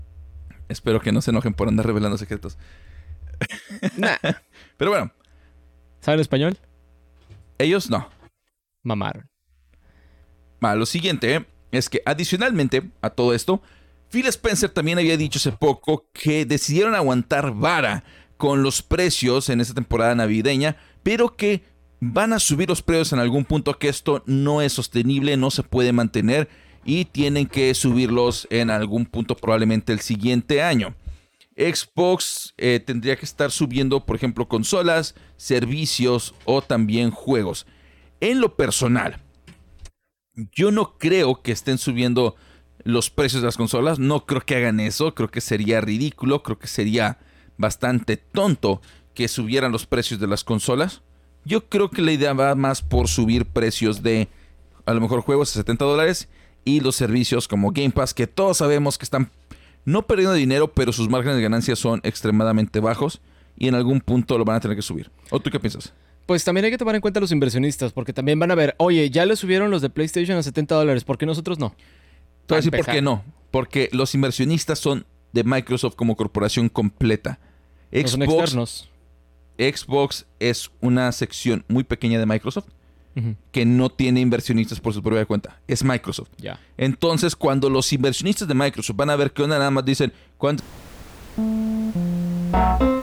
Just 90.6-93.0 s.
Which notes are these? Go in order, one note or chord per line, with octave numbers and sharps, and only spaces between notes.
A3
F3
B1 F#3 A3
C4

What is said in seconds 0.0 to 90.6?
Espero que no se enojen por andar revelando secretos. Pero bueno. ¿Saben español? Ellos no. Mamaron. lo siguiente es que adicionalmente a todo esto, Phil Spencer también había dicho hace poco que decidieron aguantar vara con los precios en esta temporada navideña, pero que van a subir los precios en algún punto que esto no es sostenible, no se puede mantener y tienen que subirlos en algún punto probablemente el siguiente año. Xbox eh, tendría que estar subiendo, por ejemplo, consolas, servicios o también juegos. En lo personal, yo no creo que estén subiendo los precios de las consolas. No creo que hagan eso. Creo que sería ridículo. Creo que sería bastante tonto que subieran los precios de las consolas. Yo creo que la idea va más por subir precios de a lo mejor juegos a 70 dólares y los servicios como Game Pass que todos sabemos que están no perdiendo dinero, pero sus márgenes de ganancia son extremadamente bajos y en algún punto lo van a tener que subir. ¿O tú qué piensas? Pues también hay que tomar en cuenta los inversionistas, porque también van a ver, oye, ya le subieron los de PlayStation a 70 dólares, ¿por qué nosotros no? Te voy a decir por qué no. Porque los inversionistas son de Microsoft como corporación completa. Xbox, son externos. Xbox es una sección muy pequeña de Microsoft que no tiene inversionistas por su propia cuenta. Es Microsoft. Entonces, cuando los inversionistas de Microsoft van a ver que onda nada más dicen cuánto